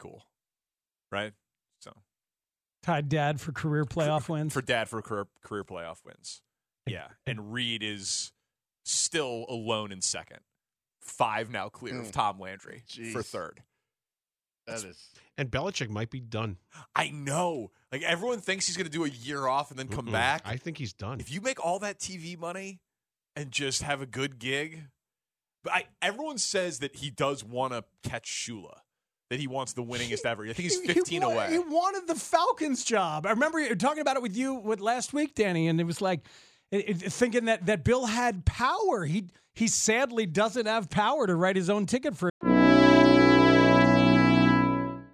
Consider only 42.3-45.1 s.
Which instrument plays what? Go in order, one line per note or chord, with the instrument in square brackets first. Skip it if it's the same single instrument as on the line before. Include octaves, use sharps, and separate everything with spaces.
[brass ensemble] B1 C#4 E4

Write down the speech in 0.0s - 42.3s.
cool, right? So Tied dad for career playoff wins. for dad for career career playoff wins, yeah. And Reid is still alone in second, five now clear of Mm. Tom Landry Jeez. for third. That is. And Belichick might be done. I know. Like everyone thinks he's going to do a year off and then come Mm-mm. back. I think he's done. If you make all that TV money and just have a good gig, but I everyone says that he does want to catch Shula, that he wants the winningest ever. I think he's He- he 15 away. He wanted the Falcons job. I remember talking about it with you with last week, Danny, and it was like thinking that that Bill had power. He he sadly doesn't have power to write his own ticket for